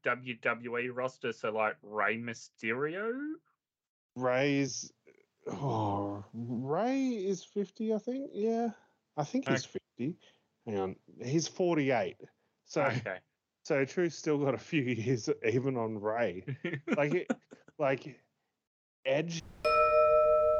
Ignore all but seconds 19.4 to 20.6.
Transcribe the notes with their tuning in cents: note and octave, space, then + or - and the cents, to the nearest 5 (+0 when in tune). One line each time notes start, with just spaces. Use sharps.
A#4 +0 D#5 -25 E6 +0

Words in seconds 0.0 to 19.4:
WWE roster, so like Rey Mysterio. Rey's oh Rey is fifty, I think. Yeah, I think he's fifty. Hang on, he's forty-eight. So Okay. so Truth's still got a few years even on Rey. Like it, like Edge,